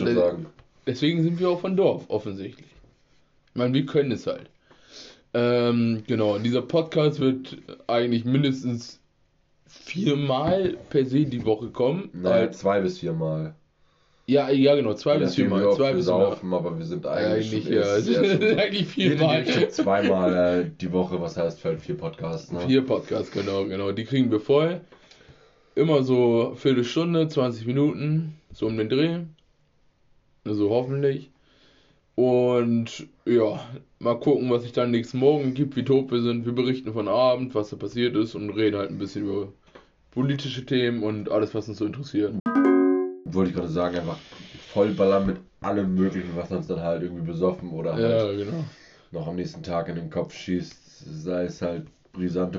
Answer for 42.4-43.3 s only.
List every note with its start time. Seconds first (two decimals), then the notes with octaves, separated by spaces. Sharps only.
42.46 A#3
42.55 C#4
42.65 F#4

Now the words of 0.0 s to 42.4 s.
schon sagen. Deswegen sind wir auch von Dorf, offensichtlich. Ich meine, wir können es halt. Ähm, genau, dieser Podcast wird eigentlich mindestens viermal per se die Woche kommen. Naja, Als- zwei bis viermal. Ja, ja, genau, zwei bis viermal. Zwei bis saufen, aber wir sind eigentlich, ja, eigentlich in die viermal. Zweimal äh, die Woche, was heißt halt vier Podcasts, ne? Vier Podcasts, genau, genau. Die kriegen wir voll. Immer so Viertelstunde, 20 Minuten, so um den Dreh. Also hoffentlich. Und ja, mal gucken, was sich dann nächsten Morgen gibt, wie tot wir sind. Wir berichten von Abend, was da passiert ist und reden halt ein bisschen über politische Themen und alles, was uns so interessiert.